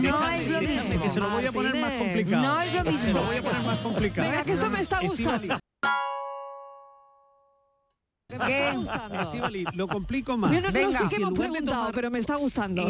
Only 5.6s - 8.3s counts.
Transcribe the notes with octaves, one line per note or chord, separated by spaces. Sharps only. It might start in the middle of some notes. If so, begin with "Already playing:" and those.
C#5 G#5 B5 F6